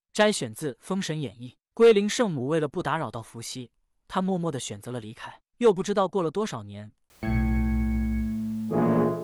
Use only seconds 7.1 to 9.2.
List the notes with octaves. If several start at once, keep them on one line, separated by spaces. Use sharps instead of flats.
B1 A2 G#6 C#7
A#1 C#3 E3 G#3 A4 E5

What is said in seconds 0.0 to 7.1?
摘选自《封神演义》。龟灵圣母为了不打扰到伏羲，他默默的选择了离开。又不知道过了多少年，